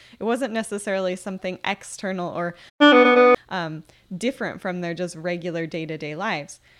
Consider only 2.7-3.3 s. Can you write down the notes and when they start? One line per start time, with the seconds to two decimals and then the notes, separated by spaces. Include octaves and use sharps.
2.81 D4
2.93 B3
3.05 B3
3.16 B3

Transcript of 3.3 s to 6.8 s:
um, different from their just regular day to day lives.